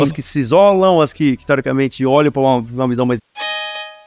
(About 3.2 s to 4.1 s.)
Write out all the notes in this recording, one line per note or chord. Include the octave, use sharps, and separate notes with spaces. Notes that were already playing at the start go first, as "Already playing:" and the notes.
D#5 G#5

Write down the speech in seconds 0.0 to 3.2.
As que se isolam, as que, que teoricamente olham para uma, uma visão mais